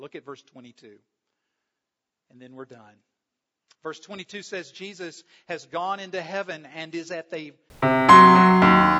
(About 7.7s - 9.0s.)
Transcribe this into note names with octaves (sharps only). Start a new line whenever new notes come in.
C3
F#3 C6
F#3
D#2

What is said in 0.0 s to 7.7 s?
Look at verse 22. And then we're done. Verse 22 says Jesus has gone into heaven and is at the